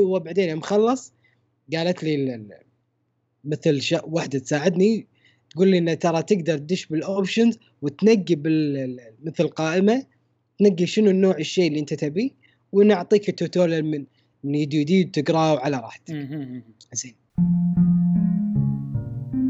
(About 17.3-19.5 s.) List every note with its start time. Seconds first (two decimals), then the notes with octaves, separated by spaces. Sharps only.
17.38 F3
17.77 F3
18.16 G#3
18.55 C#3
18.94 A#2
19.33 C4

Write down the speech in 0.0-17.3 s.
وبعدين يوم خلص قالت لي مثل ش... واحدة تساعدني تقول لي إنه ترى تقدر تدش بال options وتنقي بال ال- مثل قائمة تنقي شنو النوع الشيء اللي أنت تبيه ونعطيك ال tutorial من من يدي جديد تقراه على راحتك. زين.